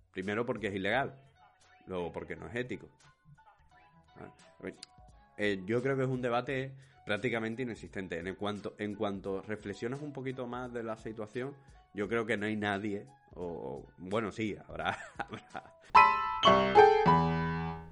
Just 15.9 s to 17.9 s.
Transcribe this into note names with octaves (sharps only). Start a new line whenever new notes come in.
A5 B5 C6 E6 B6 D#7
C2 E5 C#6 F#7 G7
G#4 A4 G5
E2 B5